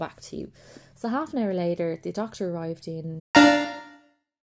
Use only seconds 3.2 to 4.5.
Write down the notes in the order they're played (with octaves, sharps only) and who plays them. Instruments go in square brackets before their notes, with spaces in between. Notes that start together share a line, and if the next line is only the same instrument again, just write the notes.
[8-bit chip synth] D4 F5 A#5